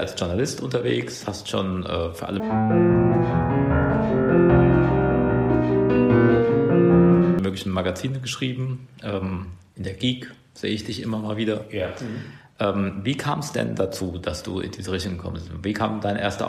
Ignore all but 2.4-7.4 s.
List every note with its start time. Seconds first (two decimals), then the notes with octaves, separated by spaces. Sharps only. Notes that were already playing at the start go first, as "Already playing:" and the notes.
Already playing: A3
2.50 A2
2.70 F3
2.90 B1
3.10 E3
3.30 E2
3.50 C#3
3.70 F#1
3.90 A3
4.09 C3
4.29 F3
4.50 C2
4.70 D#4
4.90 G3
5.10 B3
5.29 B2
5.50 D#4
5.69 G3
5.90 B3
6.10 A#2
6.29 A#3
6.49 C#3
6.69 F3
6.90 F2
7.09 F#3